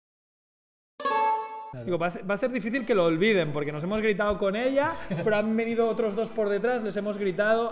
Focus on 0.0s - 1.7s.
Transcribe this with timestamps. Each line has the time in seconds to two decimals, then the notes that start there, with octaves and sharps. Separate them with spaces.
1.00 D5
1.05 C#5
1.10 A4